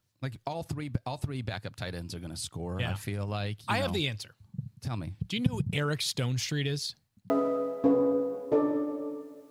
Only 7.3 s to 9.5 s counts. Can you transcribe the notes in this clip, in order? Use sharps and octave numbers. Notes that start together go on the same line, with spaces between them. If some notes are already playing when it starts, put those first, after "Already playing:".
Already playing: C#4 G#4 B4 E5
C#4 G#4 B4
D4 A4 C#5 D5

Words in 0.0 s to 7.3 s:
like all three all three backup tight ends are gonna score. Yeah. I feel like you I have the answer. tell me Do you know who Eric Stonestreet is?